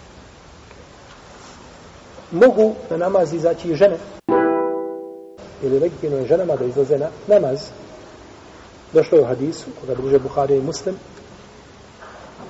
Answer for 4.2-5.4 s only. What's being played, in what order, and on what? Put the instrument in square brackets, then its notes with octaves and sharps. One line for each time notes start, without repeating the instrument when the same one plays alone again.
[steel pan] E4 G4 B4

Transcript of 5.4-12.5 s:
ili legitimno je ženama da izlaze na namaz. Došlo je u hadisu, koga druže Buharija i Muslim.